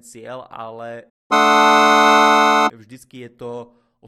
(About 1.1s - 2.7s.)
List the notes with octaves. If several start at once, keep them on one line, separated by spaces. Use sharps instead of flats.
A3 D4 F#5 C6 D#6 E6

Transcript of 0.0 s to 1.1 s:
cieľ, ale